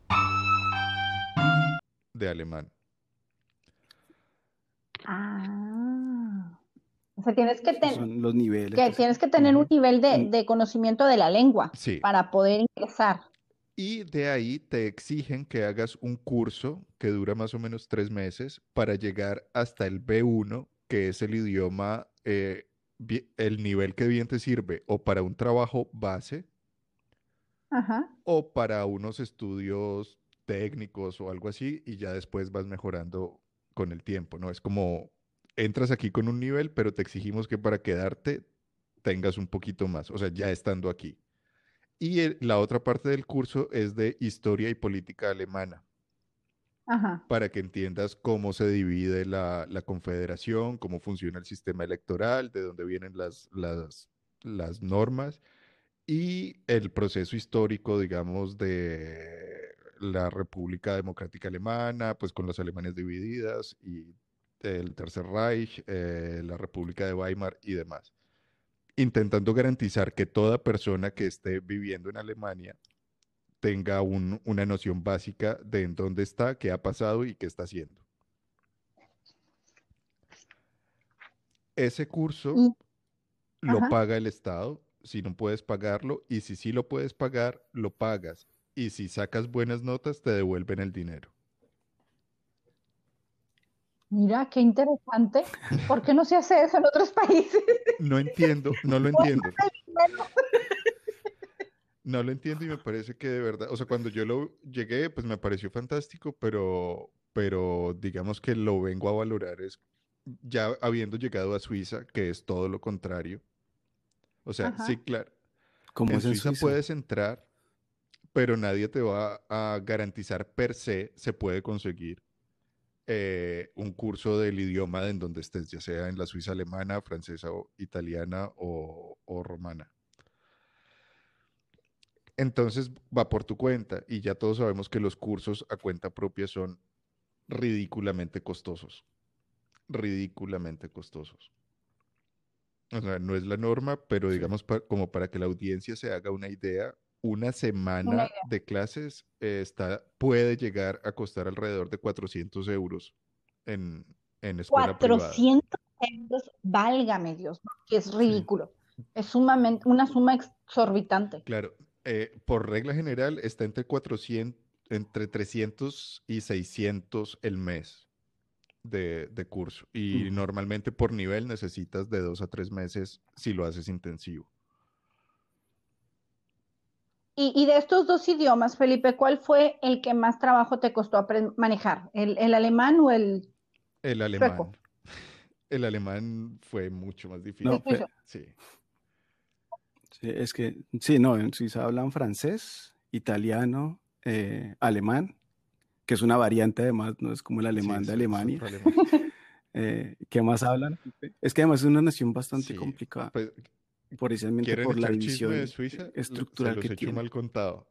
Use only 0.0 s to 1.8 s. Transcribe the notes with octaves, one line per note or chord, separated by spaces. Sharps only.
G2 E6
G5
D3 D#3 C4 F5